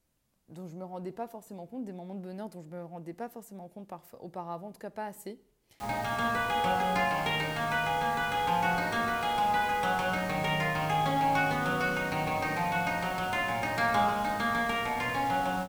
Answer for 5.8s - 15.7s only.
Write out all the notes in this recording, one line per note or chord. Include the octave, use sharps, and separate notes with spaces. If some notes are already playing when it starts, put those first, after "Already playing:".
Already playing: A#2 G#3
D#4
A#3
A#3
B4
G#4
F#3
G#4
F4
D#3
A#4
D#4
A#3
B4
G#4
A#3
B4
G#4
F3
F#4
D#4
A#3
B4
G#4
G#3
B4
G#4
F#3
F#3
D#4
D#3
A#4
F4
D#3
G#4
C#4
D#3
F#4
B3
F#3
F#4
D#4
D#3
D#3
D#4
F3
F#4
D#4
F#3
F#3
F4
A#2
D#4
A#3
G#3
G#3
D#4
A#3
A#3
A#4
B2
F4
C#4
F#3
F#3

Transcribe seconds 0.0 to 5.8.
dont je me rendais pas forcément compte, des moments de bonheur dont je me rendais pas forcément compte auparavant, en tout cas pas assez.